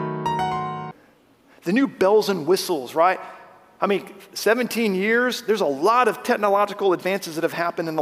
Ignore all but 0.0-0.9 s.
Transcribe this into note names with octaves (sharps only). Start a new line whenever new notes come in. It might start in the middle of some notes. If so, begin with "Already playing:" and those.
Already playing: D#3 F#3 A3 B5
A#5
F#5
C6